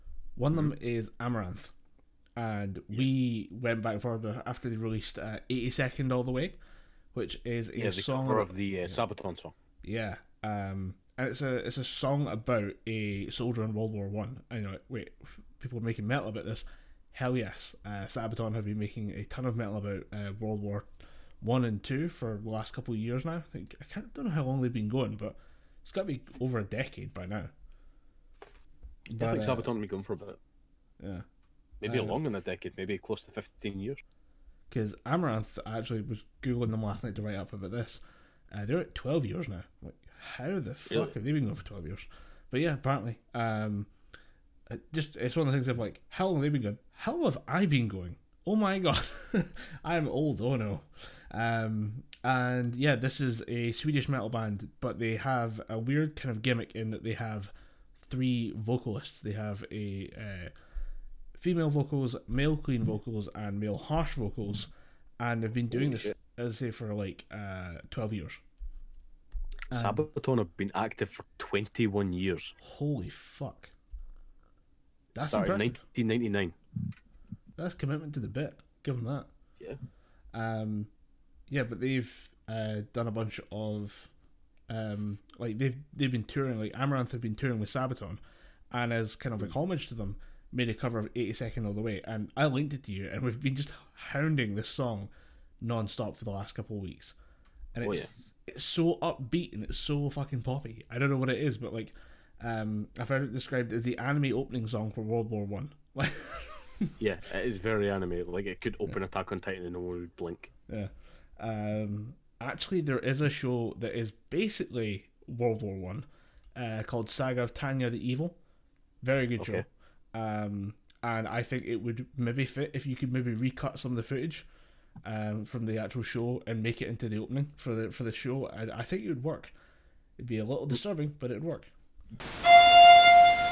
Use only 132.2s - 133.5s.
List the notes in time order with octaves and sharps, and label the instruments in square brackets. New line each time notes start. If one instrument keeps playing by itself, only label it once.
[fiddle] F5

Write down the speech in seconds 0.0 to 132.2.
One of them is Amaranthe, and we went back and forward after they released uh, 80 Second All the Way, which is a Yeah, song cover of the uh, Sabaton song. yeah, um, and it's a it's a song about a soldier in World War One. I know. Wait, people are making metal about this. Hell yes, uh, Sabaton have been making a ton of metal about uh, World War One and Two for the last couple of years now. I think I can't don't know how long they've been going, but it's got to be over a decade by now. I think uh, Sabaton will be going for about yeah, maybe Uh, longer than a decade, maybe close to fifteen years. because Amaranthe I actually was googling them last night to write up about this. Uh, they're at twelve years now. Like, how the fuck have they been going for twelve years? But yeah, apparently, um, it just it's one of the things of like, how long have they been going? How long have I been going? Oh my god, I'm old. Oh no. Um, and yeah, this is a Swedish metal band, but they have a weird kind of gimmick in that they have three vocalists. They have a uh, female vocals, male clean vocals, and male harsh vocals, and they've been doing this as I say for like uh, twelve years. Um, Sabaton have been active for 21 years. Holy fuck! That's Started impressive. 1999. That's commitment to the bit. Give them that. Yeah. Um, yeah, but they've uh, done a bunch of um, like they've they've been touring like Amaranthe have been touring with Sabaton, and as kind of a homage to them, made a cover of 80 Second All the Way, and I linked it to you, and we've been just hounding this song non-stop for the last couple of weeks, and Oh, it's it's so upbeat and it's so fucking poppy. I don't know what it is, but like, um, I've heard it described as the anime opening song for World War One. Yeah, it is very anime. Like it could open Attack on Titan and no one would blink. yeah. Um, actually, there is a show that is basically World War One, uh, called Saga of Tanya the Evil. Very good Okay. show. Um, and I think it would maybe fit if you could maybe recut some of the footage um, from the actual show and make it into the opening for the for the show. I, I think it would work. It'd be a little disturbing, but it'd work.